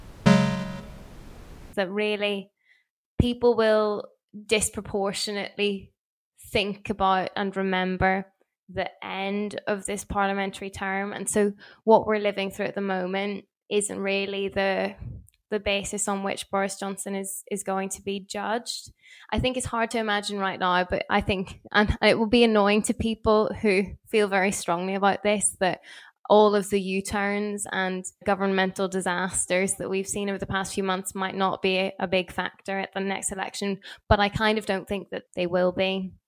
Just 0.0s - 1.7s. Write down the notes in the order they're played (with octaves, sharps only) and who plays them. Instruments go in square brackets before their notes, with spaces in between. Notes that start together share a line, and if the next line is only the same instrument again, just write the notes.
[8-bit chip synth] C#3 F#3 G#3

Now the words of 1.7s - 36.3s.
that really people will disproportionately think about and remember the end of this parliamentary term. And so what we're living through at the moment isn't really the the basis on which Boris Johnson is is going to be judged. I think it's hard to imagine right now, but I think and it will be annoying to people who feel very strongly about this that all of the U-turns and governmental disasters that we've seen over the past few months might not be a, a big factor at the next election, but I kind of don't think that they will be.